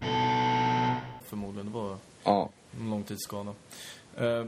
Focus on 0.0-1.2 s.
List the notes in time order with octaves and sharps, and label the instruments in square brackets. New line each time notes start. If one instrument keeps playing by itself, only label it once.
[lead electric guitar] B2 A4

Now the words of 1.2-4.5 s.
förmodligen? Det var ja. en långtidsskada.